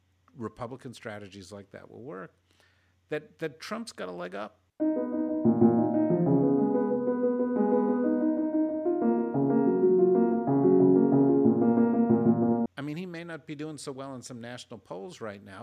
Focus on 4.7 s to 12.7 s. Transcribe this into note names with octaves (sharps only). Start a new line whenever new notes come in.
D#4
B3
D#4
D#4
A#2
A#2
D#4
D#4
F3
C#3
B3
G#3
B3
B3
B3
B3
B3
G#3
B3
B3
D#4
D#4
D#4
D#4
D#4
F4
A#3
F4
C#3
A#3
F#3
F#3
F4
A#3
A#3
C#3
F#3
C#3
A#3
C#3
F4
A#2
A#3
A#3
A#3
A#2
A#2
A#3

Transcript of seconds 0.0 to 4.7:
Republican strategies like that will work. That, that Trump's got a leg up.